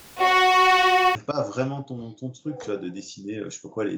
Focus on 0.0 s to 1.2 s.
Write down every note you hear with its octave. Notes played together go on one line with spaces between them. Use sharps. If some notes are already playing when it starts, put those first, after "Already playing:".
F#4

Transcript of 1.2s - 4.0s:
c'est pas vraiment ton, ton truc, tu vois, de dessiner, euh, je sais pas quoi, les